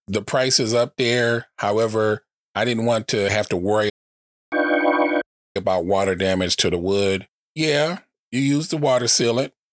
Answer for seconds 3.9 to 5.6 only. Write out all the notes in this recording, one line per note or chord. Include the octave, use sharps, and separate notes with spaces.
D4 D#4 F4 B4 G5 C#6